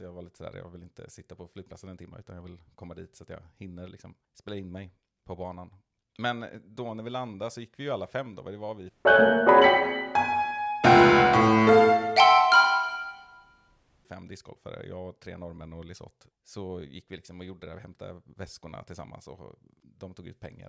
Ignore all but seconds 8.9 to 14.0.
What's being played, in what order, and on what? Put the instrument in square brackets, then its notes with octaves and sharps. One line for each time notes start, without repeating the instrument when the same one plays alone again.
[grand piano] A4 C#5 E5 G#5 F#6 G6
A#3
C4 F#4 G#4 C#5 D5 B5
G5 B6 C#7 F#7
[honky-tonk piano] G#5
F1 C#2 F4 E5 F#5 G5
A2
A4 F5
[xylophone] E5 F#5 G5 A5 C6 E6
G5 B5 F6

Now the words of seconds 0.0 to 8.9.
jag var lite sådär, jag vill inte sitta på flygplatsen en timme, utan jag vill komma dit så att jag hinner liksom spela in mig på banan. Men då när vi landade så gick vi ju alla fem då, det var vi